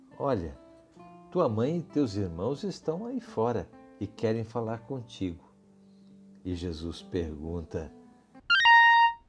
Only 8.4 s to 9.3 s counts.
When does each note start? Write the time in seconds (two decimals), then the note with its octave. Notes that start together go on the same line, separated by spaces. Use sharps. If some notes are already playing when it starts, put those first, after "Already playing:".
8.50 F6
8.55 G6
8.60 A#6
8.65 A#5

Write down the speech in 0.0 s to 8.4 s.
Olha, tua mãe e teus irmãos estão aí fora e querem falar contigo. E Jesus pergunta: